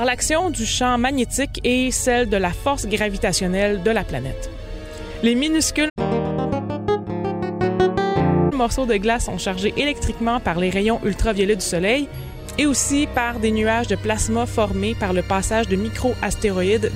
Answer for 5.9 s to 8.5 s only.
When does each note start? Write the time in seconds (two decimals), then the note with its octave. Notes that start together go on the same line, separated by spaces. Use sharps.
5.98 D#2 D#3 G3 A#3
6.12 A#3
6.25 B3
6.38 C4
6.52 G#2 C#4
6.55 F3
6.70 D4
6.88 G#4
7.07 G#2 F3
7.25 G4
7.42 F#4
7.61 A2 F#3 F#4
7.80 F#4
7.97 G4
8.16 F2 D3 F3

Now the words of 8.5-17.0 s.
morceaux de glace sont chargés électriquement par les rayons ultraviolets du Soleil et aussi par des nuages de plasma formés par le passage de micro-astéroïdes